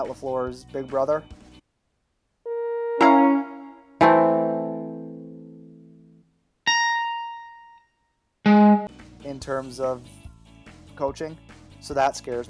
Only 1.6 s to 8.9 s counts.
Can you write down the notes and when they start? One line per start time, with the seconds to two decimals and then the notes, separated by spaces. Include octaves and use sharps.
2.47 A#4
3.01 C#4 E4 F5 A#5
4.01 E3 A3 C4
6.67 A#5
8.46 G#3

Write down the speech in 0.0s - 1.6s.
LaFleur's big brother